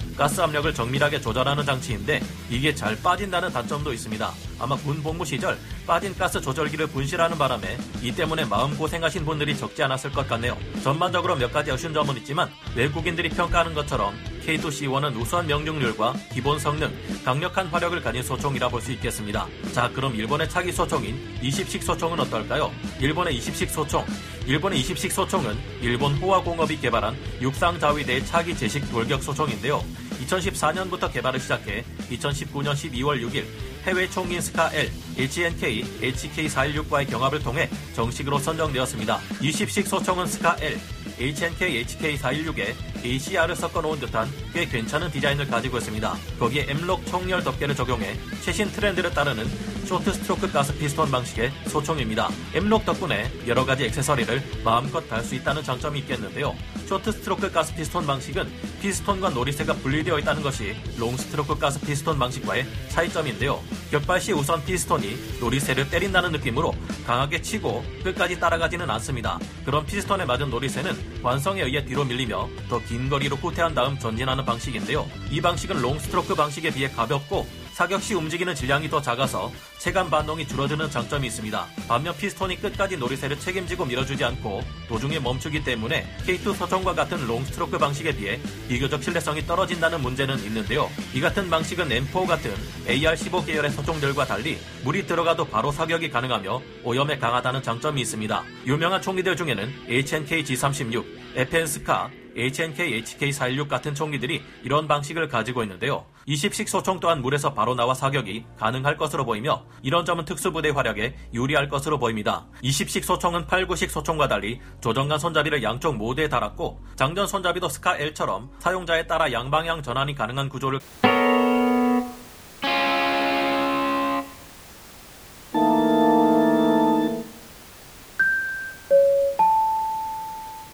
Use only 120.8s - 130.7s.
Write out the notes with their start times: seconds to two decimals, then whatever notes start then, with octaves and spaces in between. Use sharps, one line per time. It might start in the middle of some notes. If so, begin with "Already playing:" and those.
121.04 B3 A4 A#4 C#5 D#5
122.64 C#4 F4
125.54 E3 A3 A#3 D#4 A5
128.19 G6
128.91 C#5
129.39 A5